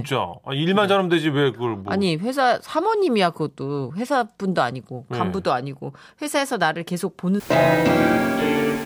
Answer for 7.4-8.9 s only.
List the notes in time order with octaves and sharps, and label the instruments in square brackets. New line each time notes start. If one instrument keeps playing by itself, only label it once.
[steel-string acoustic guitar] F2 C#3 E5 [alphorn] E3 [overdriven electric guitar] D#4 [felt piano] C5 F5 G#5
[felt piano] F#1 C2 F4 [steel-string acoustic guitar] A#3 C#4 G4
[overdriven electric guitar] D3 [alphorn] A4 [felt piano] A#4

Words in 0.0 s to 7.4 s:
진짜. 아, 일만 잘하면 되지, 왜 그걸 뭐. 아니, 회사 사모님이야, 그것도. 회사 분도 아니고, 네. 간부도 아니고, 회사에서 나를 계속 보는